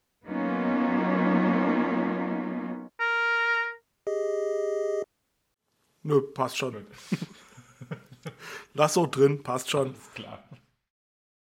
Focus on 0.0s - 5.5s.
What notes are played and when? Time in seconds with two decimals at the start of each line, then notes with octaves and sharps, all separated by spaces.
0.26 F#3 A#3 B3 C#4 D#4 F4
3.00 A#4
4.07 G4 G#4 D#5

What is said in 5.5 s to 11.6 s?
Nö, passt schon. Lass so drin, passt schon. Ist klar.